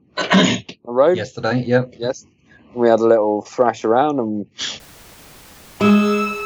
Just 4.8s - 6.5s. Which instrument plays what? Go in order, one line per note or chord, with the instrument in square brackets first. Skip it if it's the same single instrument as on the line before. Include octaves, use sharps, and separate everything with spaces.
[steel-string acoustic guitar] G#3 [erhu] E6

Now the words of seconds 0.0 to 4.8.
on road. Yesterday, yep. Yes. We had a little thrash around, and